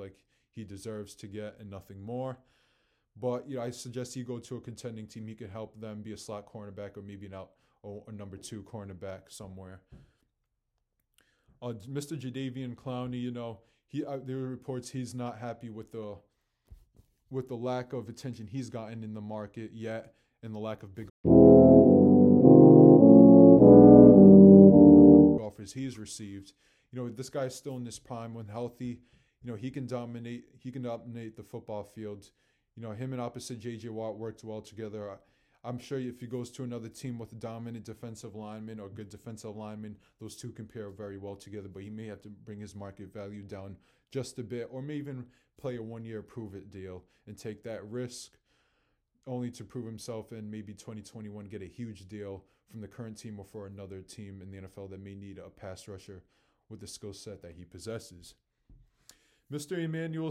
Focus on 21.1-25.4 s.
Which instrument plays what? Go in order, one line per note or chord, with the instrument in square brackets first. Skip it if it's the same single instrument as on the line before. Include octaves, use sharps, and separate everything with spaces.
[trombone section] E2 B2 G#3 C4 E4
G2 D3 F#3 B3
C3 D#3 G#3 C4 F4
A2 F3 A3 C#4
B1 B2 G#3 B3 D4
G2 D#3 G3
D#2 D3 G3 A#3 D4